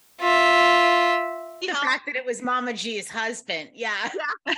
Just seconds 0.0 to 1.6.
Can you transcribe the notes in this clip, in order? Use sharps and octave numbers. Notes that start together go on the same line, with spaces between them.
F4 E5